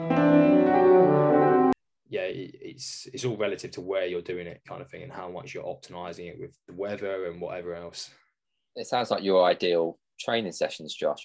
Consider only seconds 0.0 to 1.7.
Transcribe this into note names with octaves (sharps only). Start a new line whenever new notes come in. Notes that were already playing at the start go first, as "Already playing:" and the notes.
Already playing: E3 E4
C4
D4
F#3
F#4
G4
D3
C4 F#4
G4
F#4